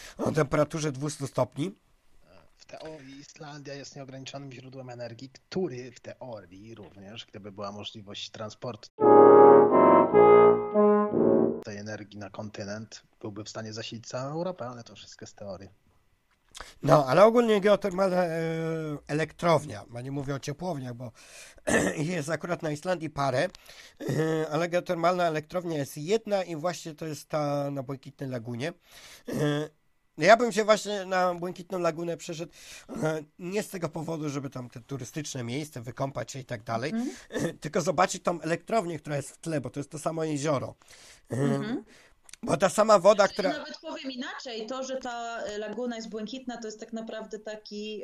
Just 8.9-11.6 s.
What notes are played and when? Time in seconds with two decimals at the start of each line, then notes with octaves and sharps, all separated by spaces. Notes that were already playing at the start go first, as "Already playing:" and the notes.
9.01 G#1 D#2 A#2 D#3 C#4 G#4
9.71 E2 A#2 F#3 C4 D#4 E4
10.12 A#1 G#4
10.74 G#3
11.12 A#1 D#2 A2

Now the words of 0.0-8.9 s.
o temperaturze 200 stopni. W teorii Islandia jest nieograniczonym źródłem energii, który w teorii również, gdyby była możliwość transportu